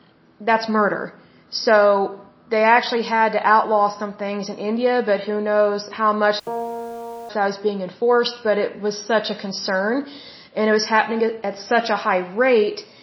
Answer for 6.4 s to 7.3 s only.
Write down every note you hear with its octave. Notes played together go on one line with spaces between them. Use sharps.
A#3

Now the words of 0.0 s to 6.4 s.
that's murder. So they actually had to outlaw some things in India, but who knows how much